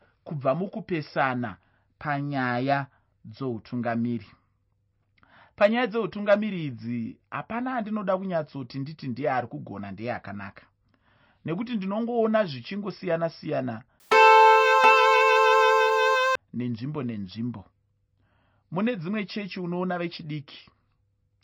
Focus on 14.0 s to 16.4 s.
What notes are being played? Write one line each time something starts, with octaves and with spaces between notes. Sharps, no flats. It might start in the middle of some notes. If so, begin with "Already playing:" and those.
A4 C5
A4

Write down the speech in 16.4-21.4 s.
nenzvimbo nenzvimbo mune dzimwe chechi unoona vechidiki.